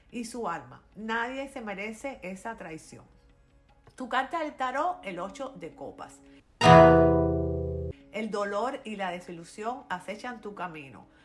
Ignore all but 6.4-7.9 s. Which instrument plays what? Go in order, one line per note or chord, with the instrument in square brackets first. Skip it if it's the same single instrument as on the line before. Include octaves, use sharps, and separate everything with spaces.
[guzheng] E2 C3 B3 B4 E5 A#5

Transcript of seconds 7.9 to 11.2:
El dolor y la desilusión acechan tu camino.